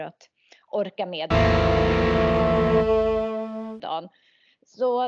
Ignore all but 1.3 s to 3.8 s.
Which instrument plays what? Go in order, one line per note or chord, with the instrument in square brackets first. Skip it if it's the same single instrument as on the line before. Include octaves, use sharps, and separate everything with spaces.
[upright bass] G#1 D#2 [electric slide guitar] E3 F3 A#3 [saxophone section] A3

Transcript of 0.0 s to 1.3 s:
att orka med